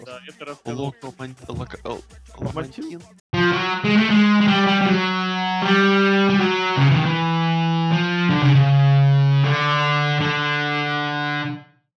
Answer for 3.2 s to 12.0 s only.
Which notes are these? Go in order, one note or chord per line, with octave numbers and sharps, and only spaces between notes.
F3
F#3
G#3
A3
G#3
G#3
G3
G3
G3
F#3
G3
G3
F#3
C#3
E3
D#3
E3
F3
D3
C#3
C#3
D3
D3